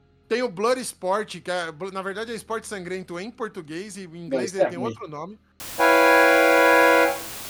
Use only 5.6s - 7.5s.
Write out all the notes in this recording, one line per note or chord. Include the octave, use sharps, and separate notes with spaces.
E4 B4 C#5 F5 G5 G#5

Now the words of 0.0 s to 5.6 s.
Tem o Blood Sport, que é, na verdade é esporte sangrento em português e em inglês ele é tem ruim. outro nome.